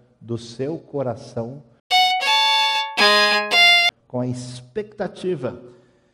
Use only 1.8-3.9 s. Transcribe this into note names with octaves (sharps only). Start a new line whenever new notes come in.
F#5
C#5 A5
G#3 G#5
F5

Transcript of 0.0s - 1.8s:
do seu coração,